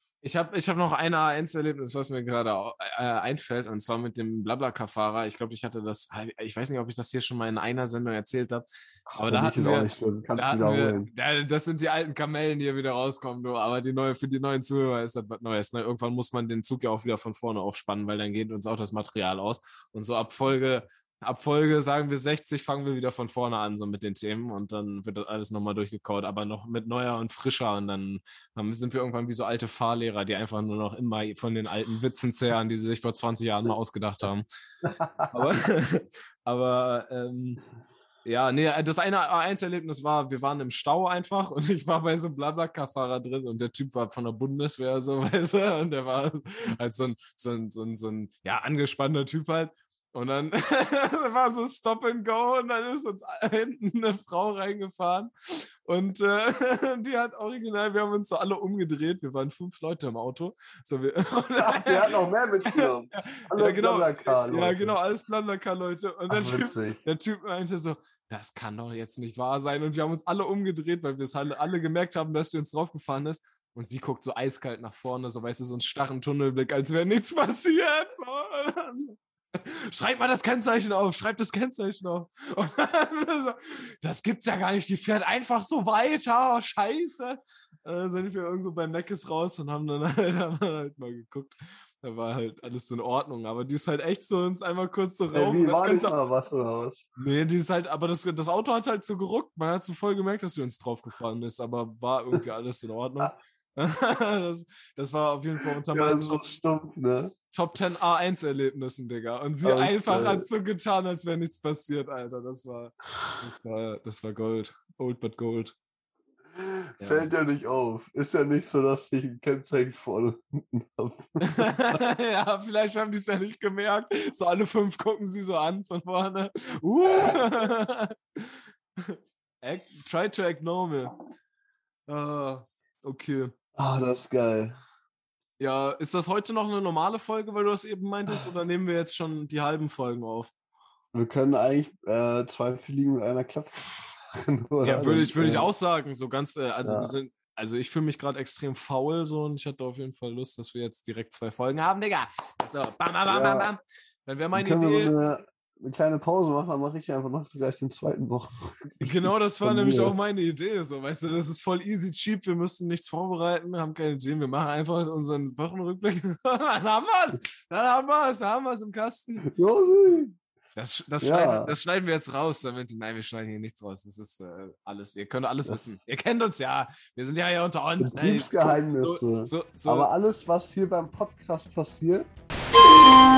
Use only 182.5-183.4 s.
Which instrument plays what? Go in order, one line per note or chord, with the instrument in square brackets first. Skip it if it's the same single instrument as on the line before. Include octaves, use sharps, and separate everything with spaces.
[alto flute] A#4 [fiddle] C6
[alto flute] F4
D#4
C4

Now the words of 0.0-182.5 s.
Ich habe ich hab noch ein A1-Erlebnis, was mir gerade äh, einfällt, und zwar mit dem Blablacar-Fahrer. Ich glaube, ich hatte das, ich weiß nicht, ob ich das hier schon mal in einer Sendung erzählt habe, aber da hatten wir, da hatten wir ja, das sind die alten Kamellen, die hier wieder rauskommen, du. aber die neue, für die neuen Zuhörer ist das was Neues. Ne? Irgendwann muss man den Zug ja auch wieder von vorne aufspannen, weil dann geht uns auch das Material aus. Und so ab Folge, ab Folge, sagen wir 60, fangen wir wieder von vorne an, so mit den Themen und dann wird das alles nochmal durchgekaut, aber noch mit neuer und frischer und dann sind wir irgendwann wie so alte Fahrlehrer, die einfach nur noch immer von den alten Witzen zehren, die sie sich vor 20 Jahren mal ausgedacht haben. aber aber ähm, ja, nee, das eine A1-Erlebnis war, wir waren im Stau einfach und ich war bei so einem Blablacar-Fahrer drin und der Typ war von der Bundeswehr, so, weißt du, und der war halt so ein, so ein, so ein, so ein ja, angespannter Typ halt. Und dann war so Stop and Go und dann ist uns hinten eine Frau reingefahren und äh, die hat original, wir haben uns so alle umgedreht, wir waren fünf Leute im Auto. So, wir, Ach, der hat noch mehr mitgenommen. Alle ja, genau, Blablacar, ja, Leute. genau, alles Blablacar-Leute. Und der Ach, typ, der Typ meinte so, das kann doch jetzt nicht wahr sein. Und wir haben uns alle umgedreht, weil wir es alle, alle gemerkt haben, dass die uns draufgefahren ist. Und sie guckt so eiskalt nach vorne, so weißt du, so einen starren Tunnelblick, als wäre nichts passiert. So. Schreib mal das Kennzeichen auf, schreib das Kennzeichen auf. Und dann das gibt's ja gar nicht, die fährt einfach so weiter, scheiße. Und dann sind wir irgendwo bei Meckes raus und haben dann halt, haben dann halt mal geguckt. Da war halt alles in Ordnung, aber die ist halt echt so uns einmal kurz so Ey, raum. wie das war Ganze- mal was was? Nee, die ist halt, aber das, das Auto hat halt so geruckt. Man hat so voll gemerkt, dass sie uns draufgefahren ist, aber war irgendwie alles in Ordnung. das, das war auf jeden Fall unter Ja, meinen so stumpf, ne? Top 10 A1-Erlebnissen, Digga. Und sie Alles einfach geil. hat so getan, als wäre nichts passiert, Alter. Das war, das war, das war Gold. Old but Gold. Ja. Fällt ja nicht auf. Ist ja nicht so, dass ich ein Kennzeichen vorne habe. ja, vielleicht haben die es ja nicht gemerkt. So alle fünf gucken sie so an von vorne. Uh! Act, try to ignore me. Ah, okay. Ah, das ist geil. Ja, ist das heute noch eine normale Folge, weil du das eben meintest, oder nehmen wir jetzt schon die halben Folgen auf? Wir können eigentlich äh, zwei Fliegen mit einer Klappe. Ja, würde ich, würde ich auch sagen. So ganz, äh, also Ja. wir sind, also ich fühle mich gerade extrem faul so und ich hatte auf jeden Fall Lust, dass wir jetzt direkt zwei Folgen haben, Digga. So, bam, bam, bam, Ja. bam, bam. Dann wäre meine Idee. wir so eine, eine kleine Pause machen, dann mache ich einfach noch gleich den zweiten Wochen. Genau, das war nämlich mir. auch meine Idee. So, weißt du, das ist voll easy, cheap. Wir müssen nichts vorbereiten, haben keine Themen. Wir machen einfach unseren Wochenrückblick. dann haben wir es. Dann haben wir es. Dann haben wir es im Kasten. Josi! Das, das, Ja. schneiden, das schneiden wir jetzt raus, damit. Nein, wir schneiden hier nichts raus. Das ist äh, alles. Ihr könnt alles Das- wissen. Ihr kennt uns ja. Wir sind ja hier unter uns. ey. Betriebsgeheimnisse. So, so, so, Aber alles, was hier beim Podcast passiert,